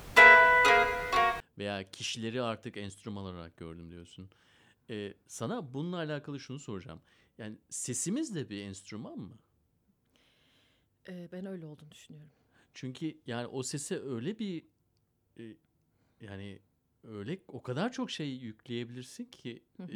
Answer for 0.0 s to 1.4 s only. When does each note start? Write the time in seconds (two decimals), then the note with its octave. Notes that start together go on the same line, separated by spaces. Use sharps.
0.16 A#3 E4 G#4 B4
0.65 A#3 C#4 G#4
1.13 A#3 C#4 F#4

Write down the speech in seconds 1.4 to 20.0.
veya kişileri artık enstrüman olarak gördüm diyorsun. Ee, sana bununla alakalı şunu soracağım. Yani sesimiz de bir enstrüman mı? E, ben öyle olduğunu düşünüyorum. Çünkü yani o sese öyle bir e, yani öyle o kadar çok şey yükleyebilirsin ki Hı hı.